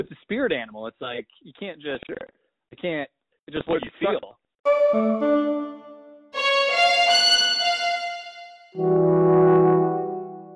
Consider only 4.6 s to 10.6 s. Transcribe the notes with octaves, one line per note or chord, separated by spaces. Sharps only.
D5
A3
D4
C#5
F5
F#6
F5
E3 G3 F#4